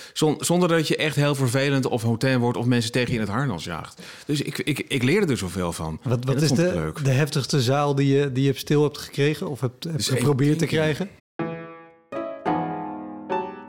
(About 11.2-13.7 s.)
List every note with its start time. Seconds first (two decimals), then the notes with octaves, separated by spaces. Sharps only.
11.39 E3
12.12 C#4 E4 D#5 E5
12.46 E2 G#2 F3 B3 G#4
13.30 F#3 G4 A5